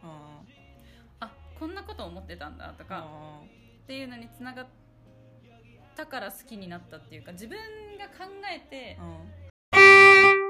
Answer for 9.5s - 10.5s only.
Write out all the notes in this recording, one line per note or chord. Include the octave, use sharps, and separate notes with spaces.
G4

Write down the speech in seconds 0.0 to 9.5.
あこんなこと思ってたんだとか、うんっていうのにつながったから好きになったっていうか自分が考えてうん。